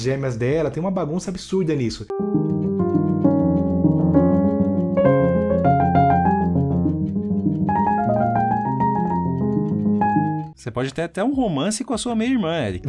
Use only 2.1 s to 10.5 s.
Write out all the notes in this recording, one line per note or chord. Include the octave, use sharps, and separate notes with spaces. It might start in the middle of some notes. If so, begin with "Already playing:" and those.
Already playing: G4
G#3
D#3
G2
G3
G2 F4
D#3
G2
D#3 C#4
F2
G3
F2
D#3
F2
F3 C#4
G2
G#3
G2
F3
G2
C#5
C#3 C5
F2
G#3
F2 C#5
C#3 F5
F2 G5
C#3 F5
F2 G5
G3 G#5
F2
C#3
F2
D#3
G2
G#3
G2
D#3
G2
G#5
G#3 A#5
G#3 G#5
F5
A#2 D#5
G5
A#2 F5
G#3 G5
G#3 G#5
C3 A#5
G#3 A#5
F3 G#5
G#5
F2 A#5
C3
G#3
D#3
G#2
G#3
G#2 G#5
D#3